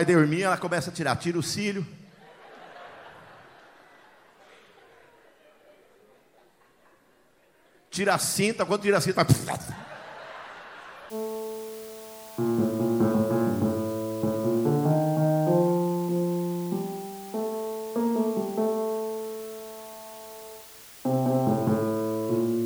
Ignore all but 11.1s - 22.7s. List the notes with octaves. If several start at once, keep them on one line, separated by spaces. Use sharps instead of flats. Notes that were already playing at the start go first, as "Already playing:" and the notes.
Already playing: A3
A#2
A2
A#2
A2
A2
A#2
G2
A2
A2
A#2
D3
D#3
D#3
F3
F3
G3
A3
A#3
A3
G3
A3
C3
C3
A2
A2
A#2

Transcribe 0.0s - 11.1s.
dormir, ela começa a tirar, tira o cílio. Tira a cinta, quando tira a cinta.